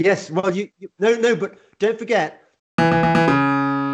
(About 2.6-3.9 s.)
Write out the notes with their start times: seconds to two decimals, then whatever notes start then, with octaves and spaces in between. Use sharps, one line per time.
2.78 E3
2.92 E3
3.03 E3
3.15 E3
3.28 C#3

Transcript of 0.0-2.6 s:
Yes. Well, you, you, no no, but don't forget